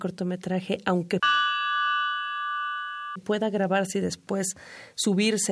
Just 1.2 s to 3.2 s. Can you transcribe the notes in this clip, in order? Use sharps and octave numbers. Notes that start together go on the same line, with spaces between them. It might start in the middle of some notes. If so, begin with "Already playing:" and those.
D6 F#6 G#6 F#7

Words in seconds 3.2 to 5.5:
pueda grabarse y después subirse